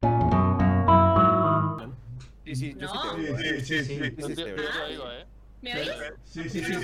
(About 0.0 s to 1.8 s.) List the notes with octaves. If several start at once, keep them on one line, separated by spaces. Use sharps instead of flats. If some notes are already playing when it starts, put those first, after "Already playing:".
A#2 C#4
E2
F#2 B2
F#2 A#3
F#2 E4
G#2 F#3
D#3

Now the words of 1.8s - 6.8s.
bucle, ¿no? Sí, sí, yo sí te No. oigo. Sí, sí, sí, sí. Sí, Yo, sí, yo- te yo oigo. te oigo, ¿eh? ¿Me oís? Sí, sí, sí, sí, sí, sí, sí, te oigo.